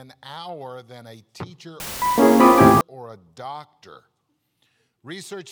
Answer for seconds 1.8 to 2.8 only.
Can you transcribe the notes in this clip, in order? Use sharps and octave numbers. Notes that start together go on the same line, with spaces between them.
B5
A#3 C#4 E4 G#4
C4 F4 B5 D6 D#6
D#2 A2 E4 G4 G#5 D6